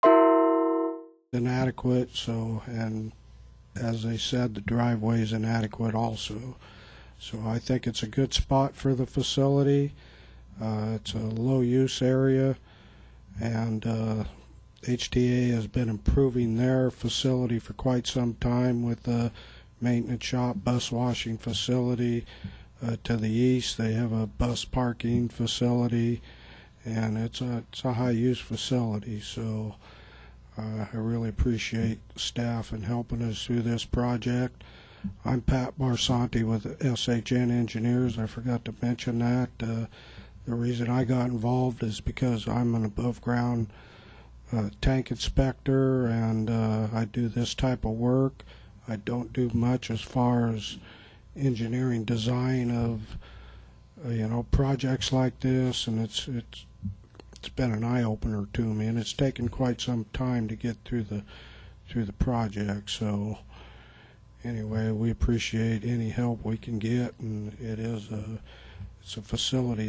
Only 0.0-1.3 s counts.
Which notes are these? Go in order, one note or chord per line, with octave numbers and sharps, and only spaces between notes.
E4 F#4 A#4 E5 C6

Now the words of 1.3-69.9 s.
inadequate. So, and as they said, the driveway is inadequate also. So I think it's a good spot for the facility. Uh, it's a low use area, and uh, HTA has been improving their facility for quite some time with the maintenance shop, bus washing facility. Uh, to the east, they have a bus parking facility, and it's a it's a high use facility. So uh, I really appreciate staff in helping us through this project. I'm Pat Barsanti with SHN Engineers. I forgot to mention that. Uh, the reason I got involved is because I'm an above ground uh, tank inspector and uh, I do this type of work. I don't do much as far as engineering design of uh, you know projects like this, and it's it's it's been an eye opener to me, and it's taken quite some time to get through the through the project. So anyway, we appreciate any help we can get, and it is a it's a facility